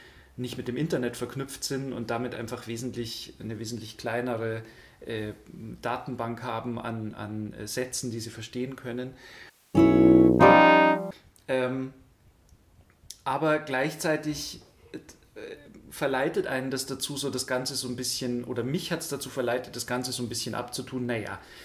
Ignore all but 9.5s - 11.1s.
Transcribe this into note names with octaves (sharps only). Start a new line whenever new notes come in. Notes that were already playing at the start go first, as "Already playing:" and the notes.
B1 C#4 E4 C#5
F3 G3 C#4 D#4 D5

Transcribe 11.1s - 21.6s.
Ähm, aber gleichzeitig äh, verleitet einen das dazu, so das Ganze so ein bisschen, oder mich hat es dazu verleitet, das Ganze so ein bisschen abzutun, naja,